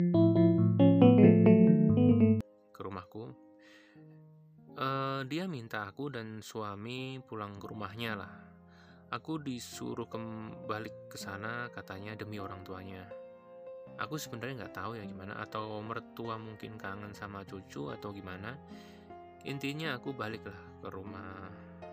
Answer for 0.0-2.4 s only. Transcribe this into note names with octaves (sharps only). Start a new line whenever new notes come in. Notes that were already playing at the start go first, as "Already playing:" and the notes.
Already playing: F3
A2 E4
F3 E4
A2
F3 C#4
A2 B3
G#3
F3 A3
F#3 A3
D#3
G#2
B3
G#2 A#3
A3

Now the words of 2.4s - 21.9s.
ke rumahku uh, dia minta aku dan suami pulang ke rumahnya lah Aku disuruh kembali ke sana katanya demi orang tuanya. Aku sebenarnya nggak tahu ya gimana atau mertua mungkin kangen sama cucu atau gimana. Intinya aku baliklah ke rumah